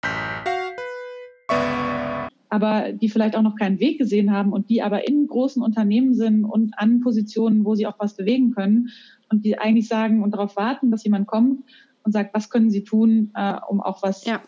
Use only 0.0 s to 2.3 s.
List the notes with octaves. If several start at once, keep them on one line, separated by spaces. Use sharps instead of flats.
A1 F#2 G6 B6
F#4 F5 C7
B4
G1 C#2 B3 D5 E5 C#6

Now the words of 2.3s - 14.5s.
aber die vielleicht auch noch keinen Weg gesehen haben und die aber in großen Unternehmen sind und an Positionen, wo sie auch was bewegen können und die eigentlich sagen und darauf warten, dass jemand kommt und sagt, was können sie tun, äh, um auch was ja.